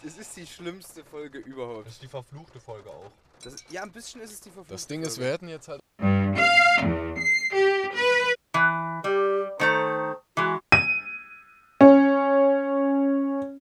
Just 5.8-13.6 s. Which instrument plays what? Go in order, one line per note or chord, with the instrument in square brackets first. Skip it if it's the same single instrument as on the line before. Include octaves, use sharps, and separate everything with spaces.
[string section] G2
F5
E2
C7
G4
B4
[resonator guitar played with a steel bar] E3
[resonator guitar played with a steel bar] G3 [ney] G4
[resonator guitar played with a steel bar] D#3 A3 A#5 [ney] C5
[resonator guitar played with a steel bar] E3 G#3 [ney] F#4
[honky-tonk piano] D#7
C#4